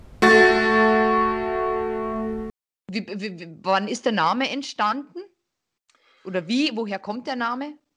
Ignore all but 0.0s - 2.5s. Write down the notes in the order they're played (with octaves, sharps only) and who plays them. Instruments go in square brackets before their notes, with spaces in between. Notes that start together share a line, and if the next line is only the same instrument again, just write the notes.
[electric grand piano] A3 F#4 C#6 A6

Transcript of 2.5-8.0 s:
wie, wie, wann ist der Name entstanden? Oder wie, woher kommt der Name?